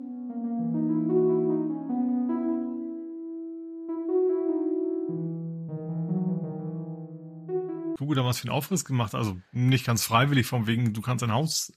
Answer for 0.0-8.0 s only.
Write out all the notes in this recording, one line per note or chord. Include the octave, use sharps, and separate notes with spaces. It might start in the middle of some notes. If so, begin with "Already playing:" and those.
Already playing: B3 C#4
A#3
A#3
E3
D#4
E4
F#4
E4
D#4
C#4
B3
B3
E4
E4
E4
F#4
E4
D#4
E3
D#3
E3
F#3
E3
D#3
E3
F#4
E4